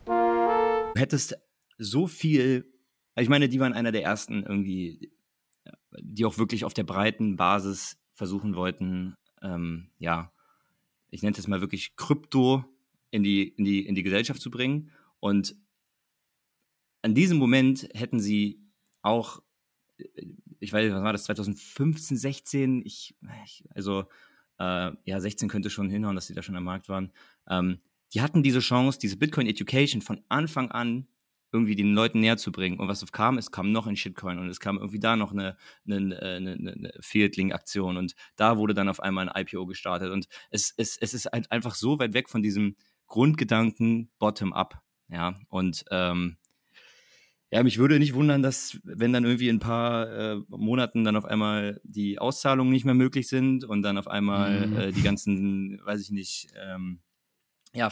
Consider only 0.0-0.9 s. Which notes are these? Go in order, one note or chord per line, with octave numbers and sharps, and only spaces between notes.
A#3 F4
A4